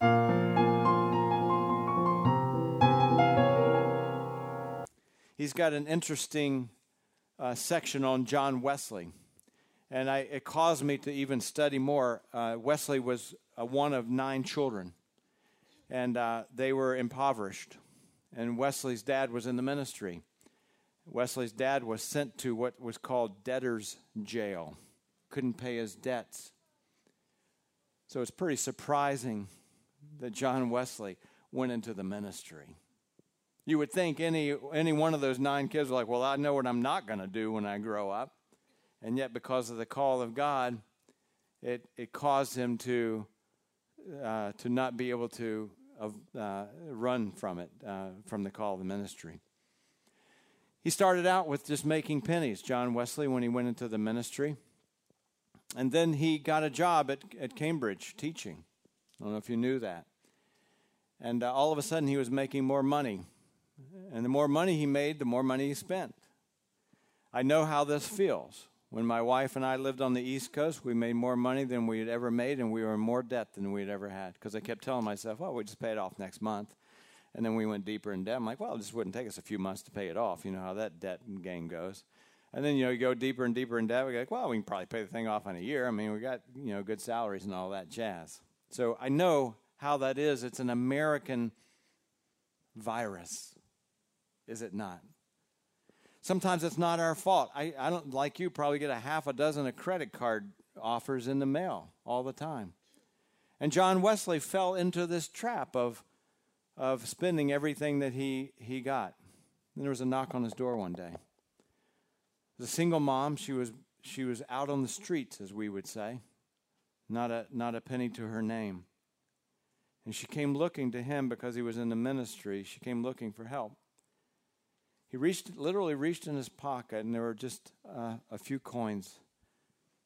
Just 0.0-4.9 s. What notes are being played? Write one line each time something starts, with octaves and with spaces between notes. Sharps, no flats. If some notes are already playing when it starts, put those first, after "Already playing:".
A#2 F5
F3
A#2 G#5
F3 C6
A#2 A#5
G#5
F3
C6
A#2 C6
C#6
F3
C6
C3 A#5
E3
C3 G#5
G#5
E3
F5
C3 C#5
A#4
E3
G#5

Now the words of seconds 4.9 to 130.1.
He's got an interesting uh, section on John Wesley. And I, it caused me to even study more. Uh, Wesley was uh, one of nine children, and uh, they were impoverished. And Wesley's dad was in the ministry. Wesley's dad was sent to what was called debtor's jail, couldn't pay his debts. So it's pretty surprising that John Wesley went into the ministry. You would think any, any one of those nine kids were like, Well, I know what I'm not going to do when I grow up. And yet, because of the call of God, it, it caused him to, uh, to not be able to uh, run from it, uh, from the call of the ministry. He started out with just making pennies, John Wesley, when he went into the ministry. And then he got a job at, at Cambridge teaching. I don't know if you knew that. And uh, all of a sudden, he was making more money and the more money he made, the more money he spent. I know how this feels. When my wife and I lived on the East Coast, we made more money than we had ever made, and we were in more debt than we had ever had. Because I kept telling myself, well, we just pay it off next month. And then we went deeper in debt. I'm like, well, this wouldn't take us a few months to pay it off. You know how that debt game goes. And then, you know, you go deeper and deeper in debt. We go, well, we can probably pay the thing off in a year. I mean, we got, you know, good salaries and all that jazz. So I know how that is. It's an American virus is it not? Sometimes it's not our fault. I, I don't, like you, probably get a half a dozen of credit card offers in the mail all the time. And John Wesley fell into this trap of, of spending everything that he, he got. And there was a knock on his door one day. As a single mom, she was, she was out on the streets, as we would say, not a, not a penny to her name. And she came looking to him because he was in the ministry. She came looking for help. He reached, literally reached in his pocket, and there were just uh, a few coins.